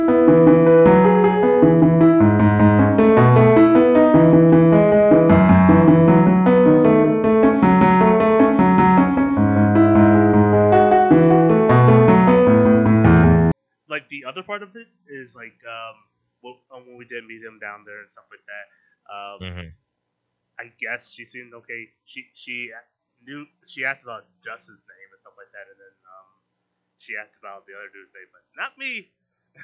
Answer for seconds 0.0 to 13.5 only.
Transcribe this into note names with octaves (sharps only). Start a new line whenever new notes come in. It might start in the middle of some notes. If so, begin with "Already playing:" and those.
Already playing: E4
B3
E3
E3
B4
F#3
G#4
G#4
B3
E3
E3
E4
G#2
G#2
G#2
C#4
A3
B2
A3
E4
B3
D#4
E3
E3
E3
G#3
G#3
E3
F#2
F#2
E3
E3
F#3
F#3
B3
D#3
A3
A3
A3
C#4
F#3
F#3
A3
A3
C#4
F#3
F#3
C#4
C#4
G#2
G#2
E4
G#2
G#3
G#2
G#3
F#4
F#4
E3
F#4
A3
B2
A3
F#3
B3
A2
A2
A2
E2
E2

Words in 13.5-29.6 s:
like the other part of it is like um, um, when we did meet him down there and stuff like that. Um, Mhm. I guess she seemed okay. She she knew she asked about Justin's name and stuff like that, and then um, she asked about the other dude's name, but not me.